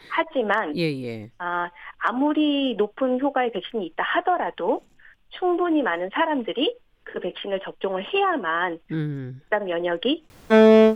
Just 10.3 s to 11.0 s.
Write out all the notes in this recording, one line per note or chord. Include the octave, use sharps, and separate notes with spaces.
A3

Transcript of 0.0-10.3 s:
하지만 예, 예. 아, 아무리 높은 효과의 백신이 있다 하더라도 충분히 많은 사람들이 그 백신을 접종을 해야만 음. 집단 면역이